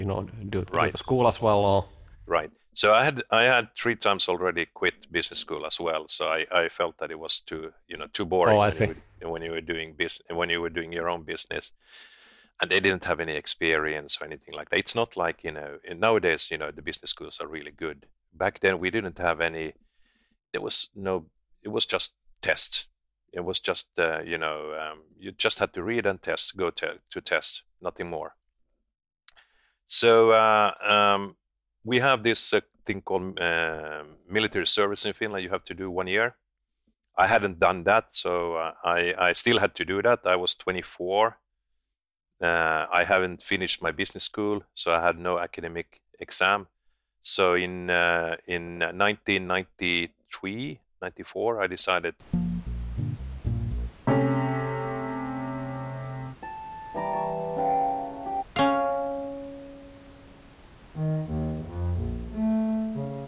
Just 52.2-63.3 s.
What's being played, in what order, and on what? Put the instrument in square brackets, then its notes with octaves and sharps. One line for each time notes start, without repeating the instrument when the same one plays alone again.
[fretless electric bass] F#1 F3 A#3
A#1
G2 A#2 D3
C2
B1 G2 A#2
A#1
[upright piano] C3 A3 C#4
[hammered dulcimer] A5
E3 G3 A#5 D6
A5 C#6
C#3 B4 F5 G5
G4
[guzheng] C#4 F5
[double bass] D#3
D#2
F2
A#1
A3
C#3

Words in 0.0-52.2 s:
know do, right. do the school as well? Or right. So I had I had three times already quit business school as well. So I, I felt that it was too you know too boring. Oh, I see. When you, when you were doing business when you were doing your own business, and they didn't have any experience or anything like that. It's not like you know nowadays you know the business schools are really good. Back then we didn't have any. There was no. It was just tests it was just uh, you know um, you just had to read and test, go to, to test, nothing more. So uh, um, we have this uh, thing called um, military service in Finland. You have to do one year. I hadn't done that, so uh, I I still had to do that. I was 24. Uh, I haven't finished my business school, so I had no academic exam. So in uh, in 1993, 94, I decided